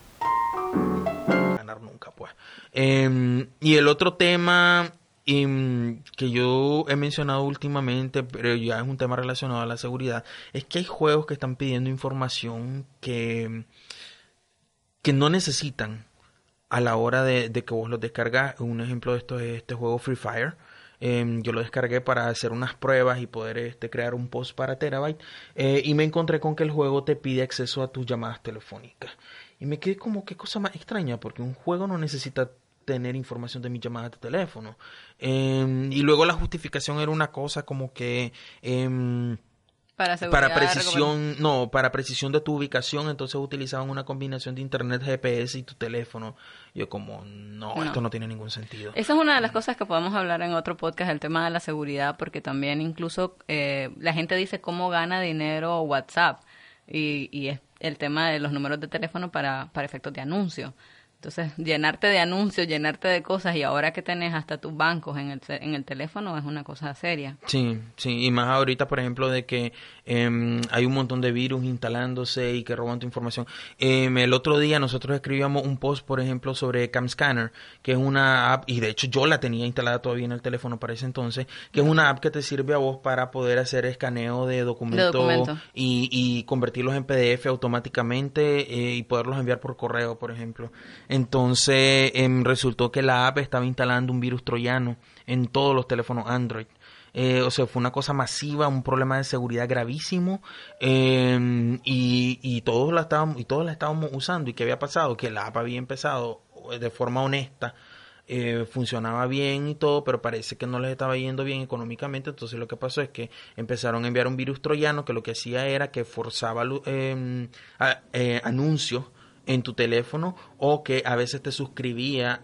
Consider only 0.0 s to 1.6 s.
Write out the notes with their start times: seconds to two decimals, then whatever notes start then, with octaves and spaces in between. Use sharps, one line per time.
0.21 A#5 C6
0.53 F#4 D6
0.73 E2 D3 F#3
1.06 E5
1.27 C#3 F#3 D4 C5 F6 C7